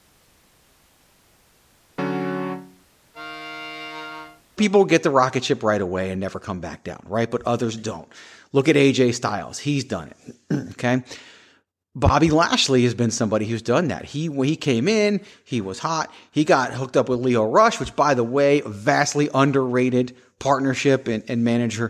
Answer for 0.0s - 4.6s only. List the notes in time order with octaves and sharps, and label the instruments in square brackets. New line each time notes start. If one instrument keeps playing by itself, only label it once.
[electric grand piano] D3 F#3 C#4 F#4
[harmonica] D#3 A#4 F5